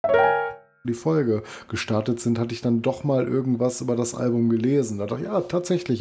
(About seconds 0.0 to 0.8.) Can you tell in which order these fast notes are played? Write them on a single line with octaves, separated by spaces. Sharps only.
E5 C#5 A#4 G5 G#5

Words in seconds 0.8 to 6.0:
die Folge gestartet sind, hatte ich dann doch mal irgendwas über das Album gelesen. Da dachte ich, ja, tatsächlich,